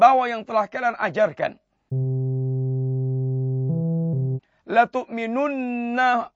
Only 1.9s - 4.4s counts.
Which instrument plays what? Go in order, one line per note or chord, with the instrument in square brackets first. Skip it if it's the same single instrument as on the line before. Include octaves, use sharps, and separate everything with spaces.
[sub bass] C3
E3
C3